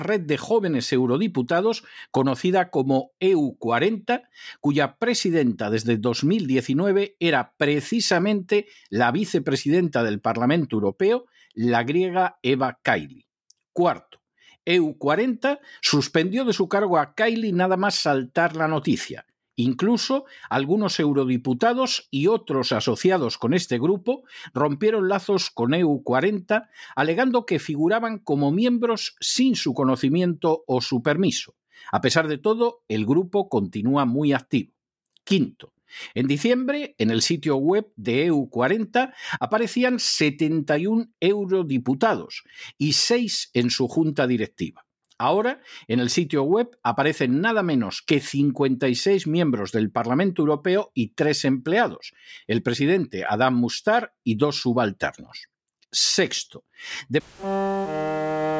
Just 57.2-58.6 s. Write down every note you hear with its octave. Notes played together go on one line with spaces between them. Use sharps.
G3
D#3